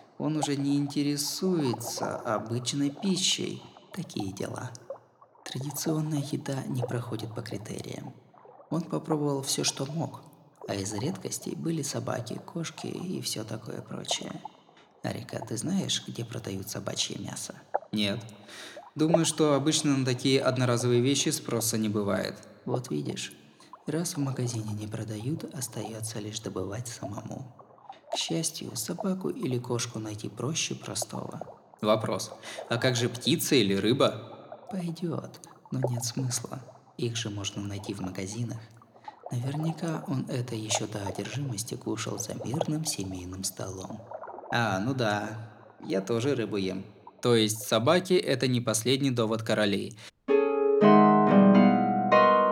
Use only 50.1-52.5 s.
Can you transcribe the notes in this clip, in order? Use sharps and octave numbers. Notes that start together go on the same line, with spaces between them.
C#4 G#4 A4
D#3 G#3 D#4 E5 F#5 C6
B2 F3 G3
B3 E4 F5 F#5
F#4 A#4 B4 D#5 C6 C#6